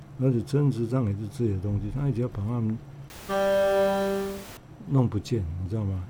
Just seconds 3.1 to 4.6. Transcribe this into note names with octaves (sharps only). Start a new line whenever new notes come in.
G3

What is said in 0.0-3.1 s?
而且真实上也是自己的东西，他一直要把它们